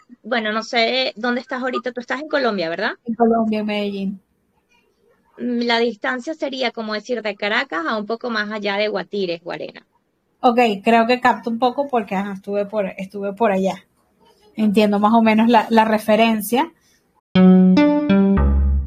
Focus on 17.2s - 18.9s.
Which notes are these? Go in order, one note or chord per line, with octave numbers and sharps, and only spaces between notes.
F#3
D4
G3
C#2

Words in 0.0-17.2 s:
bueno, no sé dónde estás ahorita. Tú estás en Colombia, ¿verdad? En Colombia, en Medellín. Mm, la distancia sería como decir de Caracas a un poco más allá de Guatires, Guarena. Ok, creo que capto un poco porque estuve, por, estuve por allá. Entiendo más o menos la, la referencia.